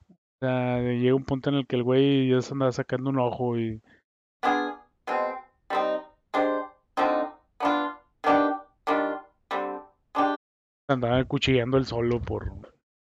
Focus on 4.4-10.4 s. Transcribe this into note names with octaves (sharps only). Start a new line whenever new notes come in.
B3 D4 F4 G#4
B2 G#3 C4
G3 C4 D#4
G#3 D4 G4 C5
D3 F3 C4 D#4
B3 D4 F4
D#3 B3 D4 G4
D#3 G3 D4 F4
D3 G3 C4
G#3 D4 G4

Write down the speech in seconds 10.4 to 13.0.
andaba cuchillando el solo por,